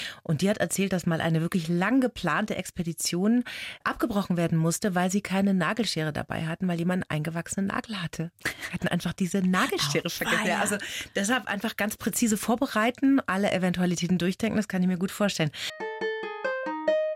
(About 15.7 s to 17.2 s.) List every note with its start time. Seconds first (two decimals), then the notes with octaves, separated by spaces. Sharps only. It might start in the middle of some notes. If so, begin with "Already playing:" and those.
Already playing: D#5
15.80 A4
16.01 A4
16.23 G#4
16.44 C5
16.66 D#4
16.88 D#5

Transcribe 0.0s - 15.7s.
und die hat erzählt, dass mal eine wirklich lang geplante Expedition abgebrochen werden musste, weil sie keine Nagelschere dabei hatten, weil jemand einen eingewachsenen Nagel hatte. Wir hatten einfach diese Nagelschere vergessen. Ja, also deshalb einfach ganz präzise vorbereiten, alle Eventualitäten durchdenken, das kann ich mir gut vorstellen.